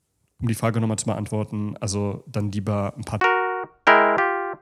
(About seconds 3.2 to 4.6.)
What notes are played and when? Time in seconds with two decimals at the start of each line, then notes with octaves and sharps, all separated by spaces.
3.21 F#4 A#4
3.87 G#3 E4 A#4 G5
4.18 F4 G4